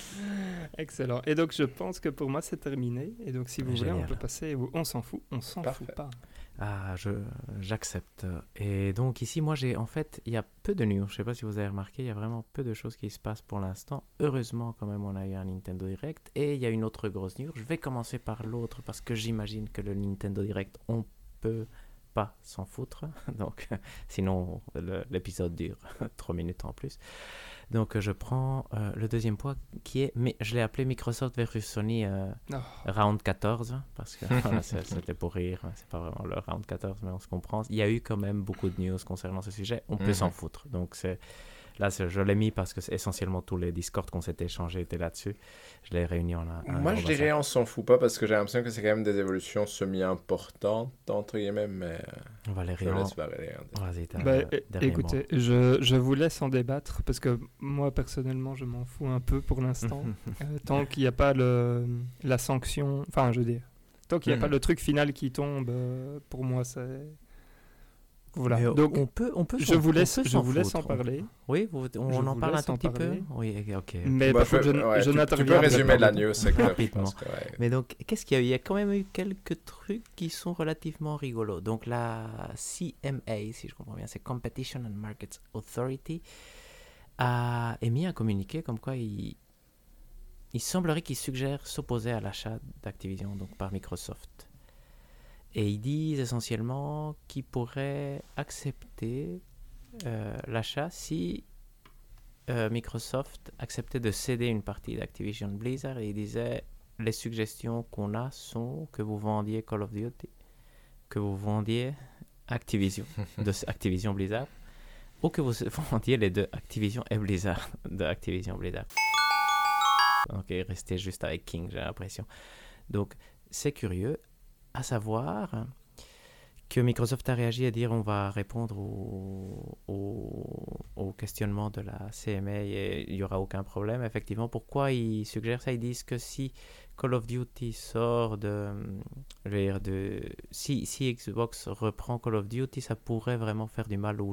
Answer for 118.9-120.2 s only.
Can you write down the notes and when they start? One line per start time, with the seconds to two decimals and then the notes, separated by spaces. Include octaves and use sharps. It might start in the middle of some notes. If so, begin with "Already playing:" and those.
118.97 A5 C#7
119.14 D6 F#6
119.31 G#5
119.48 D6 F#6
119.65 G#5
119.81 C#6 E6
119.99 B5 G#6